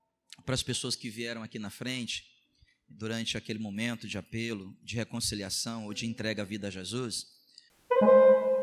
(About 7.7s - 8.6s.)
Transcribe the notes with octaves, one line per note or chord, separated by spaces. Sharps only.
B4
C5
G#3
C5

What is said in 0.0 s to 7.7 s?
as pessoas que vieram aqui na frente, durante aquele momento de apelo, de reconciliação ou de entrega à vida a Jesus,